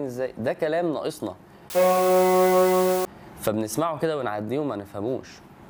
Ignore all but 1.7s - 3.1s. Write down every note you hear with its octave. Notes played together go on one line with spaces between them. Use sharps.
F#3